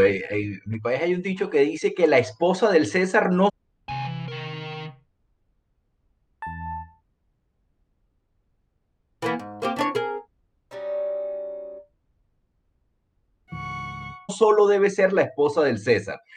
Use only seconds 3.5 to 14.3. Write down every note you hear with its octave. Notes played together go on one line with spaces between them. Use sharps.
D#2 C3 G#5
E3
D#3 A#4
E2 A5
E3 A#3 B3
G#2
A#3 C4 G4
E3 D4 C#5
G#4 A#4
F#3 G3 C#4 D#4
C#2 G#2 E3 F#5 C#6